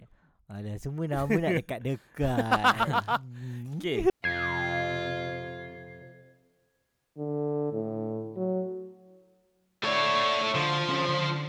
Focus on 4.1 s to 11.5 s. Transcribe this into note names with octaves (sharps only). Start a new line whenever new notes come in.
F2 C3 F4 G#6 C7
D3
A2
F#3
A3 A4 C#5 D5
D3 F3
D3 C#4
D3